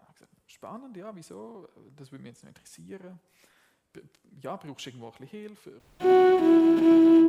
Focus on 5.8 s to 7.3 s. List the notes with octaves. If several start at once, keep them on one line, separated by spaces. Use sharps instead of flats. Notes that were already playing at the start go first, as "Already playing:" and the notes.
F#4
E4
E4